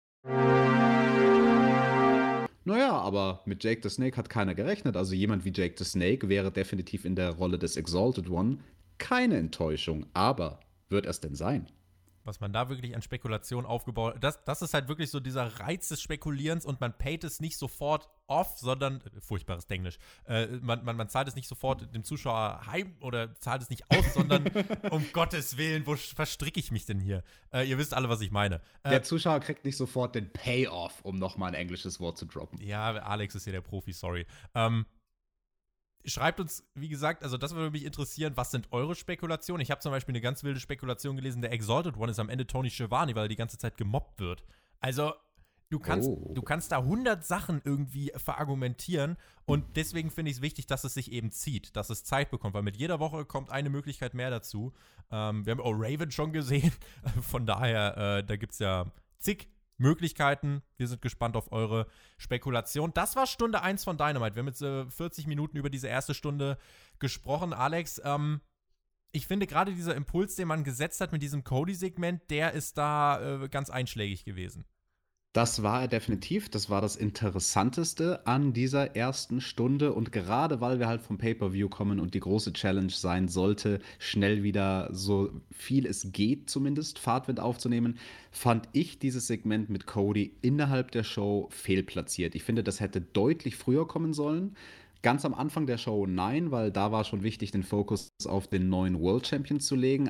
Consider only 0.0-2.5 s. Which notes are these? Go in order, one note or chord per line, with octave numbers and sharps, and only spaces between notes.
C3 A#3 G4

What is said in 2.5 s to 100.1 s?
Naja, aber mit Jake the Snake hat keiner gerechnet. Also jemand wie Jake the Snake wäre definitiv in der Rolle des Exalted One keine Enttäuschung. Aber wird es denn sein? Was man da wirklich an Spekulation aufgebaut hat. Das, das ist halt wirklich so dieser Reiz des Spekulierens und man payt es nicht sofort off, sondern, furchtbares Denglisch, äh, man, man, man zahlt es nicht sofort dem Zuschauer heim oder zahlt es nicht aus, sondern um Gottes Willen, wo verstricke ich mich denn hier? Äh, ihr wisst alle, was ich meine. Äh, der Zuschauer kriegt nicht sofort den Payoff, um nochmal ein englisches Wort zu droppen. Ja, Alex ist hier der Profi, sorry. Ähm, Schreibt uns, wie gesagt, also das würde mich interessieren, was sind eure Spekulationen? Ich habe zum Beispiel eine ganz wilde Spekulation gelesen, der Exalted One ist am Ende Tony Schiavone, weil er die ganze Zeit gemobbt wird. Also, du kannst, oh. du kannst da 100 Sachen irgendwie verargumentieren und deswegen finde ich es wichtig, dass es sich eben zieht, dass es Zeit bekommt, weil mit jeder Woche kommt eine Möglichkeit mehr dazu. Ähm, wir haben auch Raven schon gesehen, von daher, äh, da gibt es ja zig Möglichkeiten. Wir sind gespannt auf eure Spekulation. Das war Stunde 1 von Dynamite. Wir haben jetzt äh, 40 Minuten über diese erste Stunde gesprochen. Alex, ähm, ich finde gerade dieser Impuls, den man gesetzt hat mit diesem Cody-Segment, der ist da äh, ganz einschlägig gewesen. Das war er definitiv. Das war das Interessanteste an dieser ersten Stunde. Und gerade weil wir halt vom Pay-Per-View kommen und die große Challenge sein sollte, schnell wieder so viel es geht, zumindest Fahrtwind aufzunehmen, fand ich dieses Segment mit Cody innerhalb der Show fehlplatziert. Ich finde, das hätte deutlich früher kommen sollen. Ganz am Anfang der Show nein, weil da war schon wichtig, den Fokus auf den neuen World Champion zu legen.